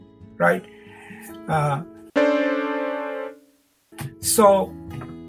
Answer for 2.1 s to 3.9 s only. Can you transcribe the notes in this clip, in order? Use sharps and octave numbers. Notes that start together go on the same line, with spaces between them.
C#4 D4 A4 C5 D5